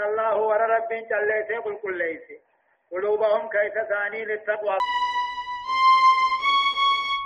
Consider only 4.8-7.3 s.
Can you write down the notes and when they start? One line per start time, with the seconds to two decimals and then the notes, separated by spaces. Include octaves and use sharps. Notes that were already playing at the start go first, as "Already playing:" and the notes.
Already playing: B5
5.68 C6
6.41 C#6
6.76 C#6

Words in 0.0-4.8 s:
الله ور رب جل قل ليس قلوبهم كيف ثاني للتقوى